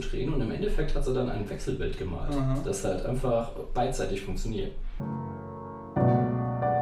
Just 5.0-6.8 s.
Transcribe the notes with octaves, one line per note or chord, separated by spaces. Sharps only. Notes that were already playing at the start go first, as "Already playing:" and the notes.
Already playing: F#2 C#3 E3 A3
C#2 B2 F#3 A3 D5 F#5
D5 F#5